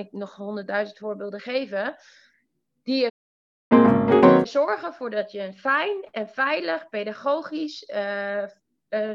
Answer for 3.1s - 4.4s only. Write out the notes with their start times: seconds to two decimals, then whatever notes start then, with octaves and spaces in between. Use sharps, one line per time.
3.71 A#2 G#3 A#3 C4
3.85 G#1 C#3 A#3
4.08 A#3 C#4 F#4 G#4
4.22 D#3 F#3 A#3 C4 B4 C#5